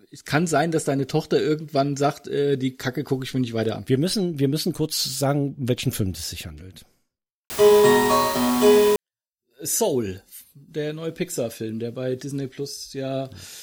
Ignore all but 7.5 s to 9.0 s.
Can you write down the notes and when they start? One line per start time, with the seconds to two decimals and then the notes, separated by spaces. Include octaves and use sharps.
7.59 G#3 B5
7.84 B2 A#5
8.10 D#4 C#5
8.35 B2
8.61 G#3 B4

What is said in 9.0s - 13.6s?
Soul, der neue Pixar-Film, der bei Disney Plus ja